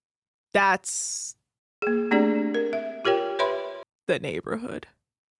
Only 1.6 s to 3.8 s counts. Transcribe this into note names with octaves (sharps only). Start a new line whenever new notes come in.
A#3 G#4
A3 C4 D4 G4 G#4 D5
A#4
E5
F4 G4 A#4 C#5 G5
B4 C#5 E5 B5 C6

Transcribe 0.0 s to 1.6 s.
that's